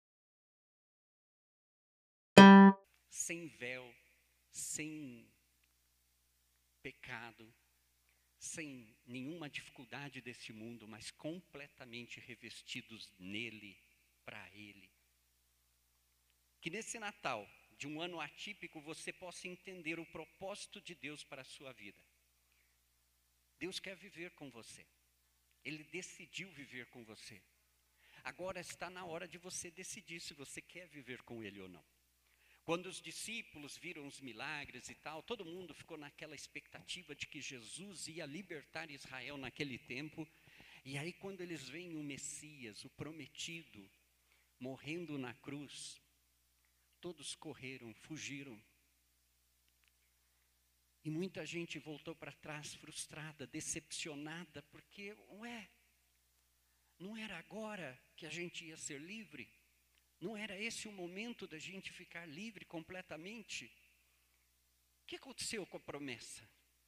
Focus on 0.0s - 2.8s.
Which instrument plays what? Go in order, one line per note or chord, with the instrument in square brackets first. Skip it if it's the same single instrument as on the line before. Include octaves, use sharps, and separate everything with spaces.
[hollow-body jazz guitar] G3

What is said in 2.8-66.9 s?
sem véu, sem pecado, sem nenhuma dificuldade desse mundo, mas completamente revestidos nele, para Ele. Que nesse Natal, de um ano atípico, você possa entender o propósito de Deus para a sua vida. Deus quer viver com você. Ele decidiu viver com você. Agora está na hora de você decidir se você quer viver com Ele ou não. Quando os discípulos viram os milagres e tal, todo mundo ficou naquela expectativa de que Jesus ia libertar Israel naquele tempo. E aí, quando eles veem o Messias, o prometido, morrendo na cruz, todos correram, fugiram. E muita gente voltou para trás frustrada, decepcionada, porque, ué, não era agora que a gente ia ser livre? Não era esse o momento da gente ficar livre completamente? O que aconteceu com a promessa?